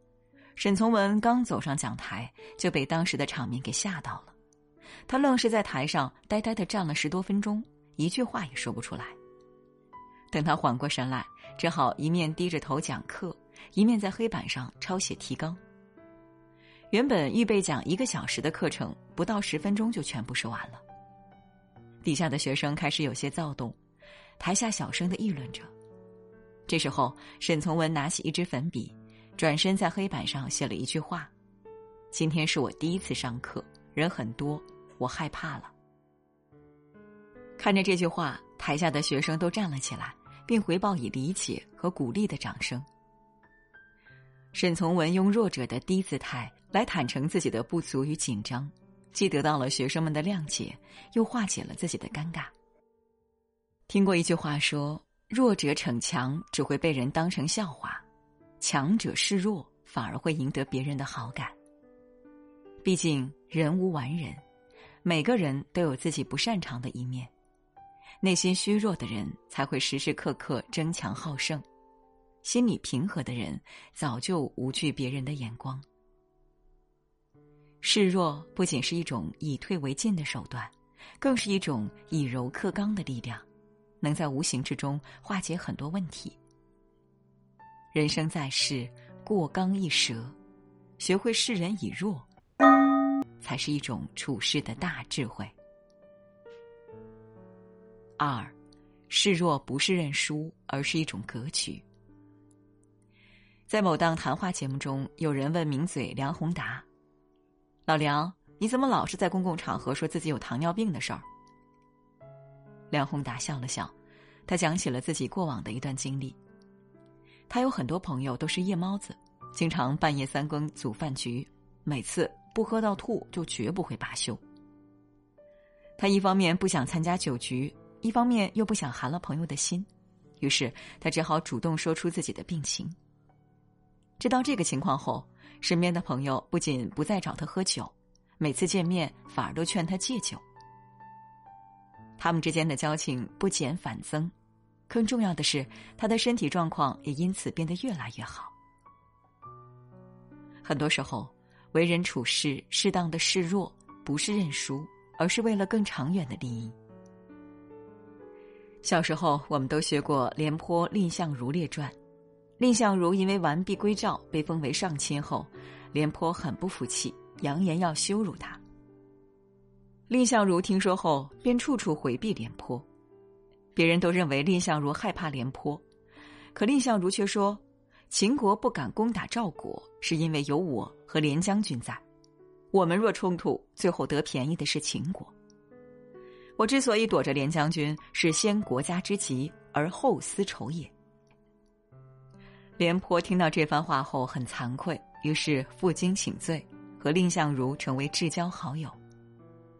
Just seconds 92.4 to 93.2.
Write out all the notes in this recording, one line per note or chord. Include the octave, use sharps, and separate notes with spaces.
C#4 E5 G5 D#6